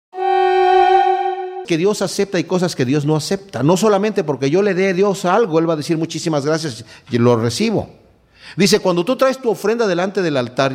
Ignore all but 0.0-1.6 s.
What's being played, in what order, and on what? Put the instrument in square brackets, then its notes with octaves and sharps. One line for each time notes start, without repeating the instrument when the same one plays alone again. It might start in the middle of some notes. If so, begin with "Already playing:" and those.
[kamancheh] F#4 G5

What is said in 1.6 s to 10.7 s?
que Dios acepta y cosas que Dios no acepta. No solamente porque yo le dé a Dios algo, Él va a decir muchísimas gracias y lo recibo. Dice, cuando tú traes tu ofrenda delante del altar